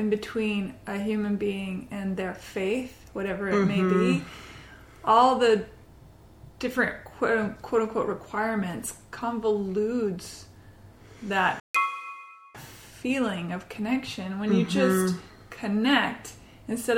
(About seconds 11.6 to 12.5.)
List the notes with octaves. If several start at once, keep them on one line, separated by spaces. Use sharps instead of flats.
C#6 E6 C7 D#7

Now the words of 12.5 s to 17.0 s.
feeling of connection when you mm-hmm. just connect instead